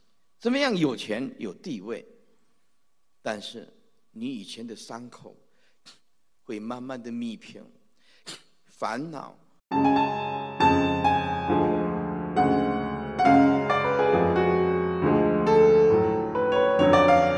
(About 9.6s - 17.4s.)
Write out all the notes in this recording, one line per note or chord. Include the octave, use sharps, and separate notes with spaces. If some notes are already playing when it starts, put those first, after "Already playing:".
F#2 C#3 G#3 A5
G#5
A5
F2 C#3 G#3 A5
G#5
D2 D3 F3 G#3
D2 C#3 G#3 F#5
F#5
F#2 C#3 G#3 F5
D5
B4
G#4
F2 F3 G#3 G#4
F#4
D2 D3 F3 G#3
A4
A2 F#3
B4
C#5
B4
F2 D3 F#3 C#5
D5
F5